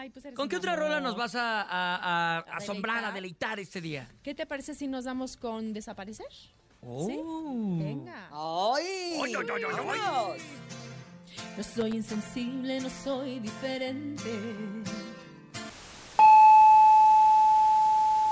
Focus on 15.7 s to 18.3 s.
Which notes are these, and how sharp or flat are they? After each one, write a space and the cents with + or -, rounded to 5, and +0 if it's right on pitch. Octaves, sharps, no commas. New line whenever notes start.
A5 -30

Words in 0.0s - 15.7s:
Ay, pues ¿Con qué otra amor. rola nos vas a, a- a- A asombrar, a deleitar este día? ¿Qué te parece si nos damos con desaparecer? ¿Sí? Oh. Venga. ¡Ay! Ay, ay, ay, ay, ay. ¡Vámonos! No soy insensible, no soy diferente.